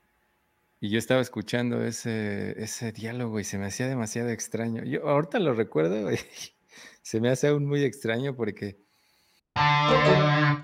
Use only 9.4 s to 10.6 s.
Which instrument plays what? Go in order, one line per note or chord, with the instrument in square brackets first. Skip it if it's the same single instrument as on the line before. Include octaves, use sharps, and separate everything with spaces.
[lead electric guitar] D3
[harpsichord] A#3 C4 C5
F#3 A4 D#5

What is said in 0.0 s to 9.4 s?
Y yo estaba escuchando ese, ese diálogo y se me hacía demasiado extraño. Yo ahorita lo recuerdo y se me hace aún muy extraño porque